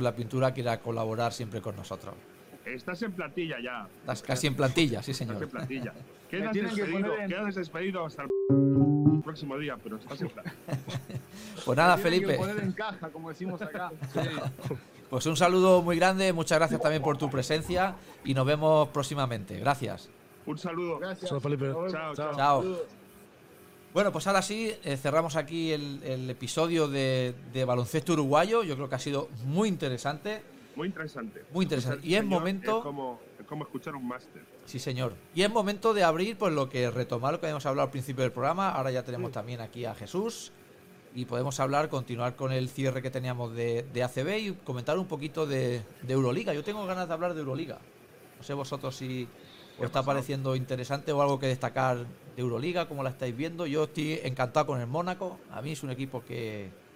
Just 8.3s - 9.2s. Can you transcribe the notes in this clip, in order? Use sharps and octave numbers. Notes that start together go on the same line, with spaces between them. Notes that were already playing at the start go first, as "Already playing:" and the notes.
Already playing: G4
C#3
C#3
D3
D#3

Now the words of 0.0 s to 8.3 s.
la pintura quiera colaborar siempre con nosotros. Estás en plantilla ya. Estás casi en plantilla, sí señor. Estás en plantilla. Quedas despedido, en... quedas despedido hasta el